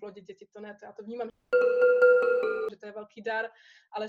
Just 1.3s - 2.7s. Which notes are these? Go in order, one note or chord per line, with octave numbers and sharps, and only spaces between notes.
B4
A#4
B4
B4
A#4
A4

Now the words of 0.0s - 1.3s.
plodit děti, to ne, to já to vnímám,